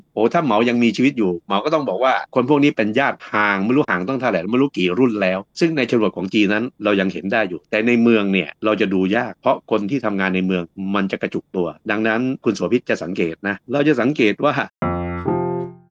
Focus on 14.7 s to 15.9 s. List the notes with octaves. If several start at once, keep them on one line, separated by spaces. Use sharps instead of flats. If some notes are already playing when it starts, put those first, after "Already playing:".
F2
C3 F3